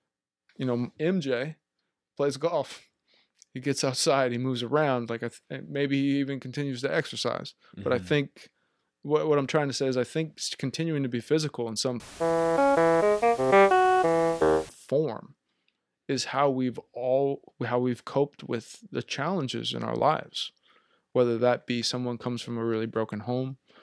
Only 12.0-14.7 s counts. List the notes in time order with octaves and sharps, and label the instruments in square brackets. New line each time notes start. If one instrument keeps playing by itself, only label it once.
[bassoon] E3
C#4
E3
G#3
A#3
C3
G3
F#4
E3
D#2